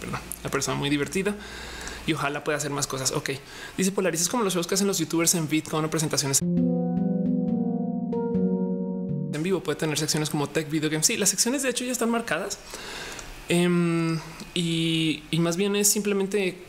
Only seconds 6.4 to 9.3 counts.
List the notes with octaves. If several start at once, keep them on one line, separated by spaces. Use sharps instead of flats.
F3
B3
G3
B3
A#3
A#4
F#3
D3